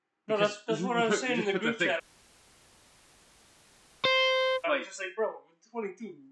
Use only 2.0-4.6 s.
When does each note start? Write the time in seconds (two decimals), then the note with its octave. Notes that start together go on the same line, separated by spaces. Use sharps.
4.05 C5